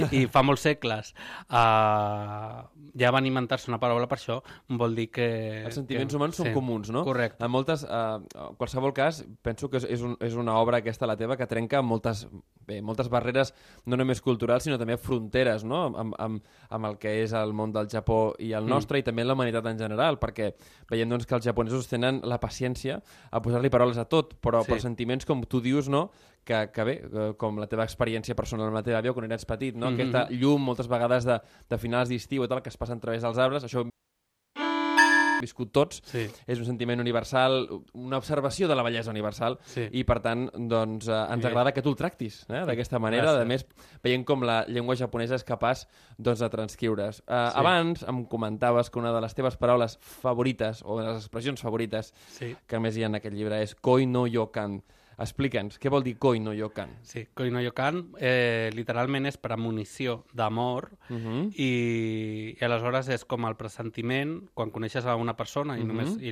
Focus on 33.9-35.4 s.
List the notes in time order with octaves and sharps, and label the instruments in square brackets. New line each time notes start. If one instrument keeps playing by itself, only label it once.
[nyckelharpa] D4 E4
[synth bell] A#5 G#6 A6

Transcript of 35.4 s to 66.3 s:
viscut tots, Sí. és un sentiment universal, una observació de la bellesa universal, Sí. i per tant, doncs, eh, ens Sí. agrada que tu el tractis, eh? d'aquesta manera, Gràcies. a més, veient com la llengua japonesa és capaç doncs, de transcriure's. Uh, Sí. Abans em comentaves que una de les teves paraules favorites, o de les expressions favorites, Sí. que més hi ha en aquest llibre, és koi no yokan. Explica'ns, què vol dir koi no yokan? Sí, Koino Yokan eh, literalment és premonició d'amor Uh -huh. i, i aleshores és com el pressentiment quan coneixes a una persona i, només, i